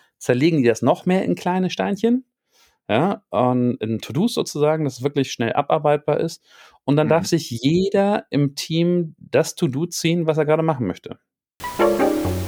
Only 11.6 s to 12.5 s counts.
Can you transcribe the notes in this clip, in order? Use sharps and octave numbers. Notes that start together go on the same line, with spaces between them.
B5
G#3 F4 A4 A#4 C#5 D5
C#4 D#4 G4 G#4 D5
F#2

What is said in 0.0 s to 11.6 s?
zerlegen die das noch mehr in kleine Steinchen ja, und in To-Dos sozusagen, dass es wirklich schnell abarbeitbar ist. Und dann mhm. darf sich jeder im Team das To-Do ziehen, was er gerade machen möchte.